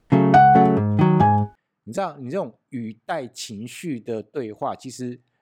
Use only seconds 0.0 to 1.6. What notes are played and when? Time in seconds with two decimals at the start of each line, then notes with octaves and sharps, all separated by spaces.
0.12 C#3 F#3 A3
0.33 C#2 F#5
0.55 C#3 F#3 A3
0.77 G#2
0.99 D#3 F#3
1.20 G#2 G#5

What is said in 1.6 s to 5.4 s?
你知道，你这种语带情绪的对话，其实